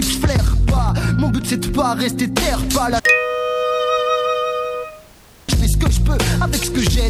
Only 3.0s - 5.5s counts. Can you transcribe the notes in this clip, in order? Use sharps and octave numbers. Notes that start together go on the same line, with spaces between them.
B4 D#5 A#6 D#7